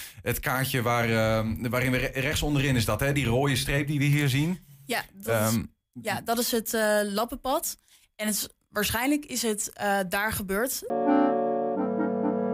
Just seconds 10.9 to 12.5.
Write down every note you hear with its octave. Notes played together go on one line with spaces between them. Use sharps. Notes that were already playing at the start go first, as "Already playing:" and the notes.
Already playing: D3 F#3 A#3
C4 D4
A2 E3 G3 A#3 C4 D4
C#4 D#4
C4 D4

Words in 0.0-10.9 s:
Het kaartje waar, eh, waarin we re- rechts onderin is dat, hè? Die rode streep die we hier zien. Ja, dat is, Ehm, ja, dat is het lappenpad. En het is, waarschijnlijk is het daar gebeurd.